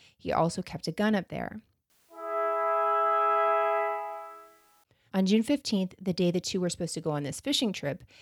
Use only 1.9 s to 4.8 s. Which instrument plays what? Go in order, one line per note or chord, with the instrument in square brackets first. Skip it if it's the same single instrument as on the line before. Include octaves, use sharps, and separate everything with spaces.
[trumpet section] E4 G#4 E5